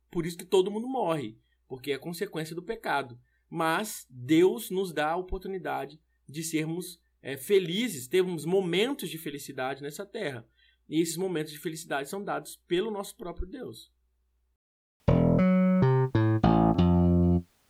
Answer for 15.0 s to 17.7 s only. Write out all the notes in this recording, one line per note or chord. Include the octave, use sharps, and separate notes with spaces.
E1
F#3
C3
A2
A1
F2